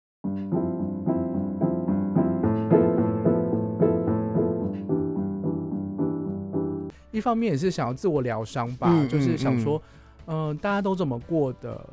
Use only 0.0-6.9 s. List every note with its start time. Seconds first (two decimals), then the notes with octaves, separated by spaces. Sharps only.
0.24 G2
0.52 F3 C4 E4
0.79 G2
1.06 F3 C4 E4
1.34 G2
1.61 F3 C4 E4
1.88 G2
2.15 F3 C4 E4
2.43 A2
2.70 F3 B3 E4 A4
2.98 A2
3.25 F3 B3 E4 A4
3.52 A2
3.80 F3 B3 E4 A4
4.07 A2
4.35 F3 B3 E4 A4
4.61 G2
4.89 E3 G3 D4
5.16 G2
5.43 E3 G3 D4
5.71 G2
5.98 E3 G3 D4
6.26 G2
6.53 E3 G3 D4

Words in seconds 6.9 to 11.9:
一方面也是想要自我疗伤吧、嗯，就是想说。嗯，大家都怎么过的？